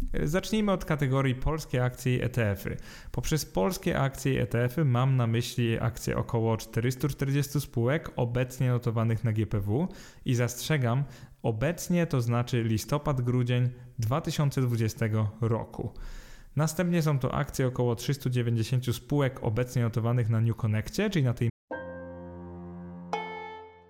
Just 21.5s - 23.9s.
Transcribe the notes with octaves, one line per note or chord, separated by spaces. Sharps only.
F2 C5 A#5 G6
A4 G#5